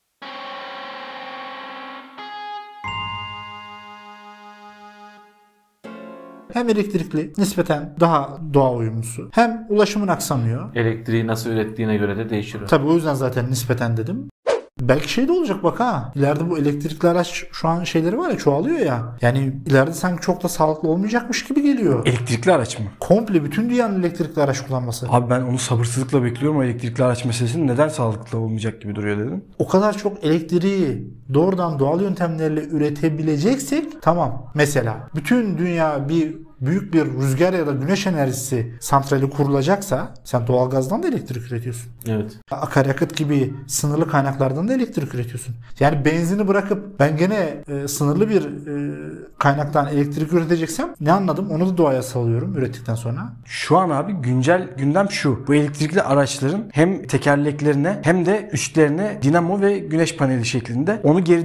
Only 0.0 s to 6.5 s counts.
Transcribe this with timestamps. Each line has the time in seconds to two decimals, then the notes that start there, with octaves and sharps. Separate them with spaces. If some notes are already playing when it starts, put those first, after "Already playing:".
0.22 C4 C#4
2.19 G#4
2.84 A1 G2 G#3 A#5 C6 C7 F7
5.84 F3 A3 C#4 F#4 B4 C5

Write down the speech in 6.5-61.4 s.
Hem elektrikli nispeten daha doğa uyumlusu. Hem ulaşımın aksamıyor. Elektriği nasıl ürettiğine göre de değişir. Tabii o yüzden zaten nispeten dedim. Belki şey de olacak bak ha. İleride bu elektrikli araç şu an şeyleri var ya çoğalıyor ya. Yani ileride sanki çok da sağlıklı olmayacakmış gibi geliyor. Elektrikli araç mı? Komple bütün dünyanın elektrikli araç kullanması. Abi ben onu sabırsızlıkla bekliyorum o elektrikli araç meselesini. Neden sağlıklı olmayacak gibi duruyor dedim. O kadar çok elektriği doğrudan doğal yöntemlerle üretebileceksek tamam. Mesela bütün dünya bir büyük bir rüzgar ya da güneş enerjisi santrali kurulacaksa sen doğalgazdan da elektrik üretiyorsun. Evet. akaryakıt gibi sınırlı kaynaklardan da elektrik üretiyorsun. Yani benzini bırakıp ben gene e, sınırlı bir e, kaynaktan elektrik üreteceksem ne anladım? Onu da doğaya salıyorum ürettikten sonra. Şu an abi güncel gündem şu. Bu elektrikli araçların hem tekerleklerine hem de üstlerine dinamo ve güneş paneli şeklinde onu geri